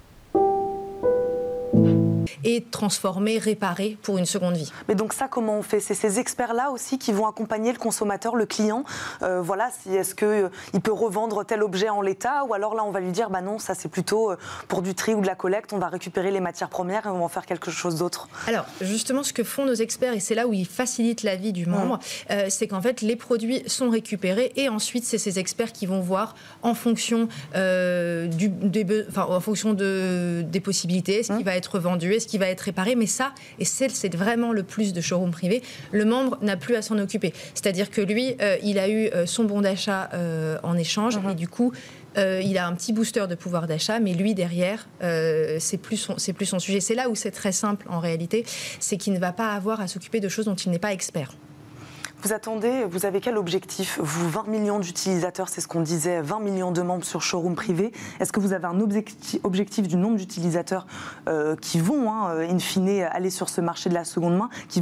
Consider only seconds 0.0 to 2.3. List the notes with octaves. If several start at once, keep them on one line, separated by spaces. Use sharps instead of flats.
G4
B4
A2 E3